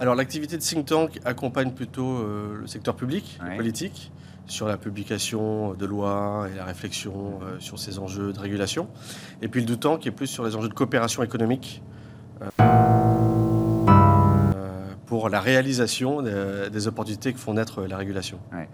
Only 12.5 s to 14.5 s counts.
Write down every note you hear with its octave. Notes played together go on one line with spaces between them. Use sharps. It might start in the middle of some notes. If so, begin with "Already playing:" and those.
A1 A#2 F#5
C#2 G2 B5 E6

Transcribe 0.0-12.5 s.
Alors l'activité de think tank accompagne plutôt le secteur public, politique sur la publication de lois et la réflexion euh, sur ces enjeux de régulation. Et puis le temps qui est plus sur les enjeux de coopération économique euh,